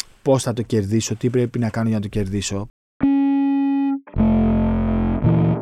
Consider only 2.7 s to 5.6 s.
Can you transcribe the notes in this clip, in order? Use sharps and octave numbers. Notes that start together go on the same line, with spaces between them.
C#4
F1 A3
D2 A#2 E3